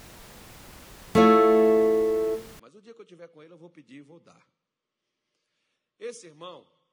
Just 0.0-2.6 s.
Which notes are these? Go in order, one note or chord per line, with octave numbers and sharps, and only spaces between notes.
A3 E4 F4 C#5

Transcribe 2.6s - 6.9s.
Mas o dia que eu tiver com ele, eu vou pedir e vou dar. Esse irmão